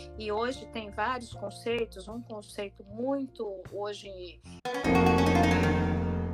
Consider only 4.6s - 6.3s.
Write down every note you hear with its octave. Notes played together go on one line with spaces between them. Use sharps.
B3
C#4
F1 F2 F3 A#3 D#4
F#4
F#4
C#4
D#4
F4
D#4
F#3
D#3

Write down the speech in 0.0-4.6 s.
E hoje tem vários conceitos, um conceito muito hoje